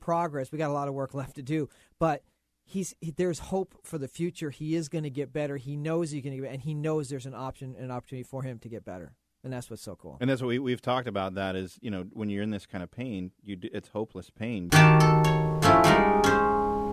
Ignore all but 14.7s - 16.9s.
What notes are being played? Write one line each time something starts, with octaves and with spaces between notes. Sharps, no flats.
D#3 F#4 G4 F5 G5 A5
A4
C#5
F3 A3 C#4 E4
G3 G#3 D#4 A#4
C#4 C5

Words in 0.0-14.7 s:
progress. We got a lot of work left to do, but. He's he, there's hope for the future. He is going to get better. He knows he's going to get, and he knows there's an option, an opportunity for him to get better, and that's what's so cool. And that's what we, we've talked about. That is, you know, when you're in this kind of pain, you do, it's hopeless pain.